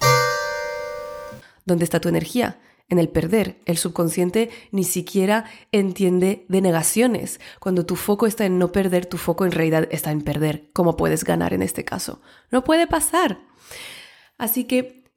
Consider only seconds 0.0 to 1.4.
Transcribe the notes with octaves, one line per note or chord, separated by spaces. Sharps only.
B4 C5 D5 A#5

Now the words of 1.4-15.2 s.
¿dónde está tu energía? En el perder. El subconsciente ni siquiera entiende de negaciones. Cuando tu foco está en no perder, tu foco en realidad está en perder. ¿Cómo puedes ganar en este caso? No puede pasar. Así que